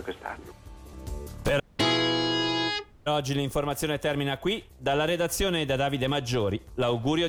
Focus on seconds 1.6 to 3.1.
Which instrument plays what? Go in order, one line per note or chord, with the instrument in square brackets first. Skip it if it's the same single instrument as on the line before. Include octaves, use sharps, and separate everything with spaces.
[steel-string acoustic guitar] B2 F3 E4 [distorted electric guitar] G#4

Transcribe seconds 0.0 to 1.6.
quest'anno. Per